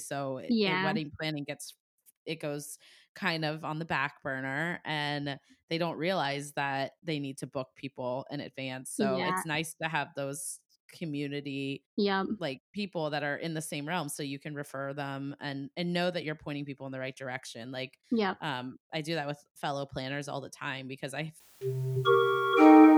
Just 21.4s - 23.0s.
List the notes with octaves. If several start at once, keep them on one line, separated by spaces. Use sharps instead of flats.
C3
G4 A#4 C#6
D#4 A4 G5